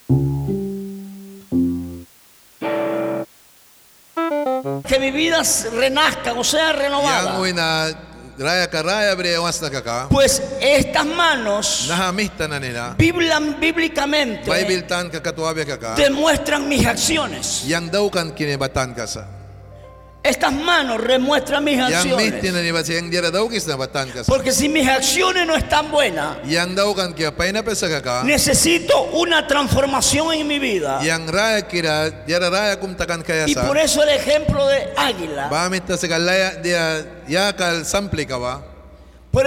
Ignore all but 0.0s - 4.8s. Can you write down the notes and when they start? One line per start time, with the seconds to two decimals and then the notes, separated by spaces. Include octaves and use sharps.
0.09 C#2
0.48 G3
1.52 F2
2.62 C2 E4 A4 C#5 D5 A5
4.17 E4
4.31 D4
4.46 C4
4.65 C#3